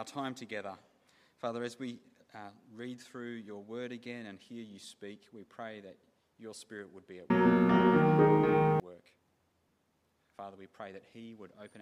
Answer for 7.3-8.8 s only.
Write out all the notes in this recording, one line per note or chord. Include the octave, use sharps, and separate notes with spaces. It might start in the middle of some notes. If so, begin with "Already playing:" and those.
Already playing: B2 F#3 A#3
B2
F#3 A#3
D#3
G#3 D#4
D#3